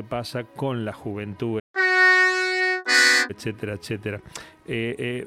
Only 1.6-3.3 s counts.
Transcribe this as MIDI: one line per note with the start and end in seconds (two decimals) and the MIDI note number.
1.78 2.75 66
2.88 3.22 59
2.88 3.22 60
2.88 3.22 62
2.88 3.22 66
2.88 3.22 71